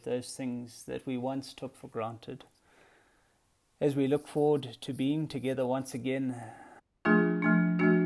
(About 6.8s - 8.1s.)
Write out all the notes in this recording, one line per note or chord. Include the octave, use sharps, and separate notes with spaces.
F3 A3 D4 F4 G#4
F3 A3 D4
F3 A3 D4 F#4